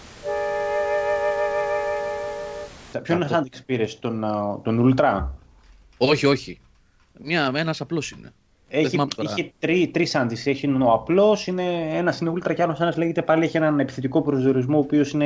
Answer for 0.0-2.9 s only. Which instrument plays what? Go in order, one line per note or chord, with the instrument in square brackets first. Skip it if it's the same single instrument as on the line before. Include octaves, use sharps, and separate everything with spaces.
[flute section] G#4 A#4 D5